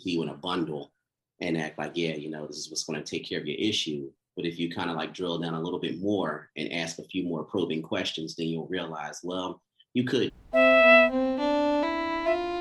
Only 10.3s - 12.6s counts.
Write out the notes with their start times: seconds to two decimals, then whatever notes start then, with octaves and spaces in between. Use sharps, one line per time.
10.53 C4 E5
10.82 B3
11.10 C4
11.39 D4
11.83 E4
12.26 F4 E5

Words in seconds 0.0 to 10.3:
to you in a bundle and act like, yeah, you know, this is what's going to take care of your issue. But if you kind of like drill down a little bit more and ask a few more probing questions, then you'll realize, well, you could